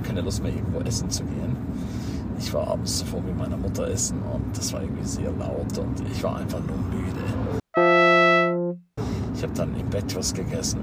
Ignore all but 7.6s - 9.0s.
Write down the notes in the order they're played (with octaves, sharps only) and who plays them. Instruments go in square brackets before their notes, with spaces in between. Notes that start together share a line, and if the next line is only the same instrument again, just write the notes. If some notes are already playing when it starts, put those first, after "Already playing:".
[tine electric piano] F3 [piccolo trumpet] E5